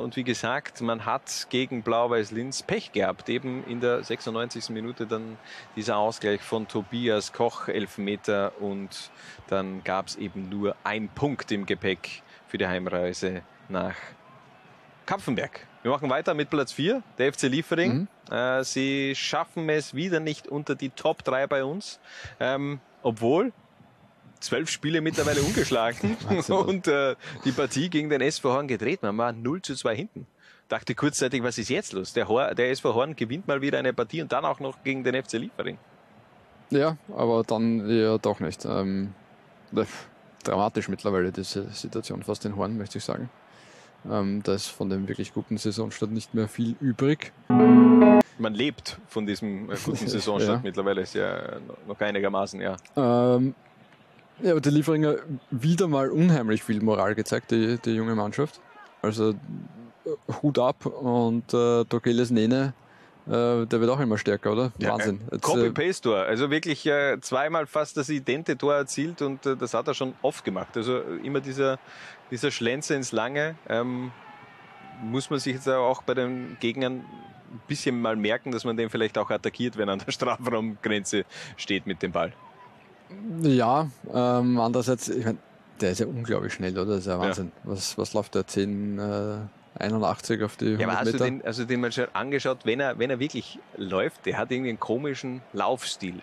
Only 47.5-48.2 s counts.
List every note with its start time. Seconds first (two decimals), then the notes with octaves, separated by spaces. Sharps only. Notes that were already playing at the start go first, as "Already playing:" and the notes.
Already playing: B2 G#3 B3
47.59 A3
48.01 G#3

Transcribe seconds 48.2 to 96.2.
Man lebt von diesem äh, guten Saisonstart Ja. mittlerweile, ist ja noch einigermaßen, ja. Ähm, ja, aber die Lieferinger wieder mal unheimlich viel Moral gezeigt, die, die junge Mannschaft. Also äh, Hut ab und äh, Dogeles Nene, äh, der wird auch immer stärker, oder? Wahnsinn. Ja, äh, Copy-Paste-Tor. Also wirklich äh, zweimal fast das idente Tor erzielt und äh, das hat er schon oft gemacht. Also äh, immer dieser, dieser Schlenzer ins Lange. Ähm, muss man sich jetzt auch bei den Gegnern ein bisschen mal merken, dass man den vielleicht auch attackiert, wenn er an der Strafraumgrenze steht mit dem Ball. Ja, ähm, andererseits, ich mein, der ist ja unglaublich schnell, oder? Das ist ja Wahnsinn. Was, was läuft der? 10, äh, 81 auf die 100 Ja, aber hast du Meter? den, also den mal schon angeschaut, wenn er, wenn er wirklich läuft, der hat irgendwie einen komischen Laufstil.